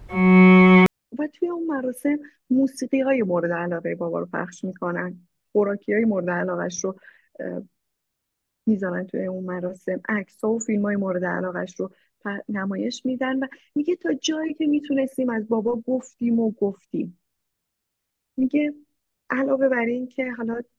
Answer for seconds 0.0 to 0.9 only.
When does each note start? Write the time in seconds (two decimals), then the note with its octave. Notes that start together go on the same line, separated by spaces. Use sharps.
0.13 F#3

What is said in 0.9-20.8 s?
و توی اون مراسم موسیقی های مورد علاقه بابا رو پخش می‌کنن. خوراکی های مورد علاقش رو می‌ذارن توی اون مراسم عکس و فیلم های مورد علاقش رو نمایش میدن و میگه تا جایی که می‌تونستیم از بابا گفتیم و گفتیم. میگه علاوه بر این که حالا